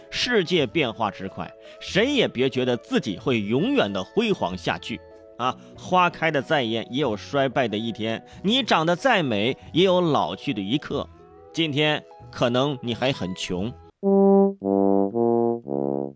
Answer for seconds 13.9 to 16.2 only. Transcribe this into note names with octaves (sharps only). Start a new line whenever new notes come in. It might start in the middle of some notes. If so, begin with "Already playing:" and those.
G3
G2
A#2
C#2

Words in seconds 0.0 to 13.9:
世界变化之快，谁也别觉得自己会永远的辉煌下去啊！花开的再艳，也有衰败的一天；你长得再美，也有老去的一刻。今天可能你还很穷，